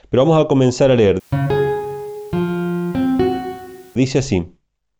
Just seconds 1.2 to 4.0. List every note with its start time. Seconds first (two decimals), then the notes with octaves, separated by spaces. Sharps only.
1.32 C#3
1.50 G#4
2.33 F3
2.95 C4
3.19 F#4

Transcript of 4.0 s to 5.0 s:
dice así,